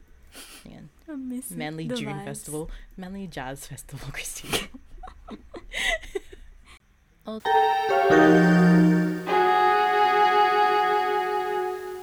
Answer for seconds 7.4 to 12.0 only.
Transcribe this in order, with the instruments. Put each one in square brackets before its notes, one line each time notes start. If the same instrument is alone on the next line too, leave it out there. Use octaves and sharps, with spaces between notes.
[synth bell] A4 G5 A#5
G4 C#5 F5
F3 D#4 F#4 A#4 G6 A6
[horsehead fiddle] F#4 G#4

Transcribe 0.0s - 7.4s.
On. I miss Manly June vibes. Festival, Manly Jazz Festival, Christine. All